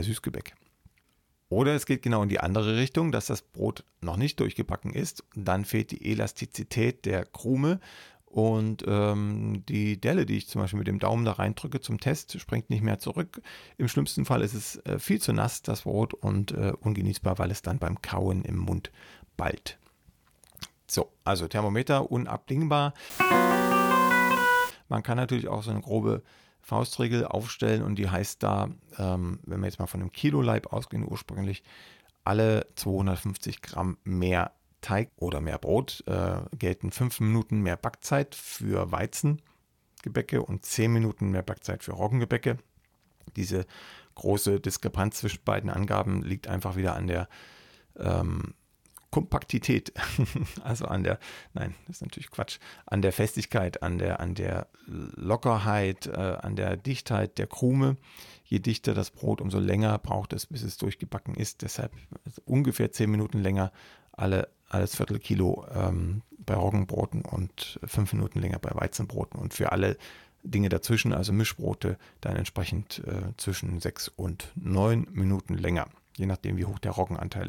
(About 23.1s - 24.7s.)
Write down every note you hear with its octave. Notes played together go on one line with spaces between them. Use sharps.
F#4
F#3 B3 F4
G4
G4
C5
B4
C5
B4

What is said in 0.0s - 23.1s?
Süßgebäck. Oder es geht genau in die andere Richtung, dass das Brot noch nicht durchgebacken ist. Dann fehlt die Elastizität der Krume und ähm, die Delle, die ich zum Beispiel mit dem Daumen da reindrücke zum Test, springt nicht mehr zurück. Im schlimmsten Fall ist es äh, viel zu nass, das Brot, und äh, ungenießbar, weil es dann beim Kauen im Mund ballt. So, also Thermometer unabdingbar.